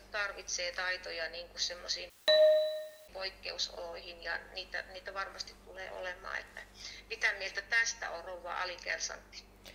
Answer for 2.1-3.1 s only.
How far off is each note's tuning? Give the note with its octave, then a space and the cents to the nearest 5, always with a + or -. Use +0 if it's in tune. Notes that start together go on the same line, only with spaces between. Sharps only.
D#5 -10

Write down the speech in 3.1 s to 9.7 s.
poikkeusoloihin ja niitä, niitä varmasti tulee olemaan. Että mitä mieltä tästä on rouva alikersantti?